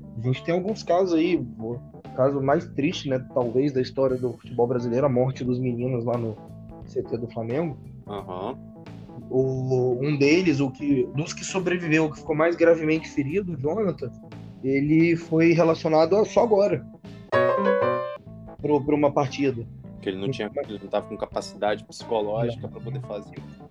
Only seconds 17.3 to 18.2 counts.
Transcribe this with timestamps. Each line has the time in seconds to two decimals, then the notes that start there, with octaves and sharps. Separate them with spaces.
17.32 B2 C#5 D#5
17.49 C5
17.57 G3
17.65 B4 C#5
17.81 B2 C5 D5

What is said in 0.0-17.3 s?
A gente tem alguns casos aí, o caso mais triste, né, talvez, da história do futebol brasileiro, a morte dos meninos lá no CT do Flamengo. Uhum. O, um deles, o que, dos que sobreviveu, que ficou mais gravemente ferido, o Jonathan, ele foi relacionado só agora